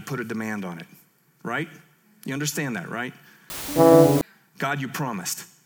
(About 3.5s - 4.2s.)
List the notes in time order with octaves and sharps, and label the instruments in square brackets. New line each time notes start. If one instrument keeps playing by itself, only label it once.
[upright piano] D4
[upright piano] C#3 C#4 [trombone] E3
[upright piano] D3 D4
C#3 C#4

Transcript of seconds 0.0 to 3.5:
put a demand on it, right? You understand that, right?